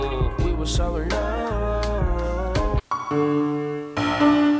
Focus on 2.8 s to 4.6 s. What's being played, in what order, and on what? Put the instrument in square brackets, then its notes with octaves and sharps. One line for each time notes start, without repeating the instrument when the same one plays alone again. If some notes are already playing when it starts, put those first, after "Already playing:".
[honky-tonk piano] C#6
D3
A#1
D4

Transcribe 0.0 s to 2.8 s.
We were so alone.